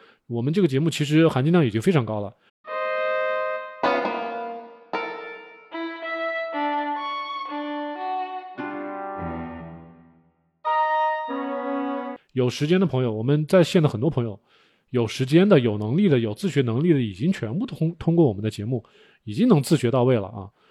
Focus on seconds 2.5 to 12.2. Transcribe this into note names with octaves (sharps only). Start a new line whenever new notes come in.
C5 D#5
B3 C#4 F4 B4
A#3
A4 A#4
E4
E5
D4
C#6
D4
F#4
G3 D4 F4 F#4
E2
D#5 A#5
B3 C#4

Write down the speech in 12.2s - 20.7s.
有时间的朋友，我们在线的很多朋友。有时间的、有能力的、有自学能力的，已经全部通通过我们的节目，已经能自学到位了啊！